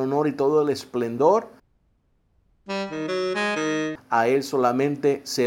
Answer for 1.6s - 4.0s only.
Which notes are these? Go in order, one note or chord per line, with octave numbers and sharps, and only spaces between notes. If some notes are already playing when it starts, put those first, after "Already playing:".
G3
D#3
F#3
G#3
D#3